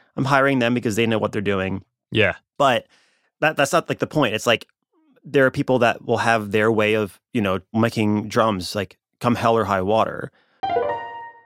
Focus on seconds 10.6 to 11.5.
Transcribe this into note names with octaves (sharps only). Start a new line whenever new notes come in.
G5
F5
B4
D5
A#5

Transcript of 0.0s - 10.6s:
I'm hiring them because they know what they're doing. Yeah. But that that's not like the point. It's like there are people that will have their way of, you know, making drums like come hell or high water